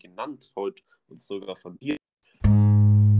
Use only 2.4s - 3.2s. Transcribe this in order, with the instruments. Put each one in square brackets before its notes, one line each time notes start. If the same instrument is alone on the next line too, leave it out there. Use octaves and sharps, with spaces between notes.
[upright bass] G#2